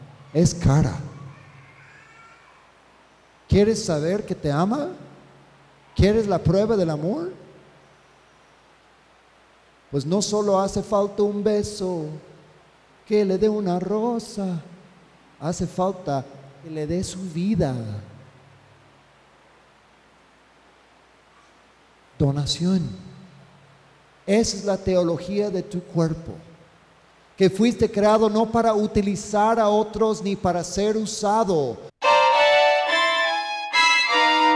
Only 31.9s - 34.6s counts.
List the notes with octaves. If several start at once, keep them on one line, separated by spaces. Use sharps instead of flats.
C5 D5 F5 A5 A#5
D5 E5 F#5 A5
E4 C6 A6
G#5
B5 E6 G#6 B6 C7
D#4 B4 F5 A#5 D6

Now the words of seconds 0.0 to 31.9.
es cara. ¿Quieres saber que te ama? ¿Quieres la prueba del amor? Pues no solo hace falta un beso, que le dé una rosa, hace falta que le dé su vida. Donación. Esa es la teología de tu cuerpo. Que fuiste creado no para utilizar a otros ni para ser usado,